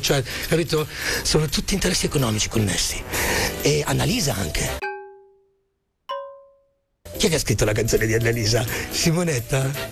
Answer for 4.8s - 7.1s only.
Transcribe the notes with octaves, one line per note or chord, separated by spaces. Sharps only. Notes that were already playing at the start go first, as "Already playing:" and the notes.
G4 G#5 G6
C#5 B5 C6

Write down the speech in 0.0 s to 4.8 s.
cioè, capito? Sono tutti interessi economici connessi. E Annalisa anche.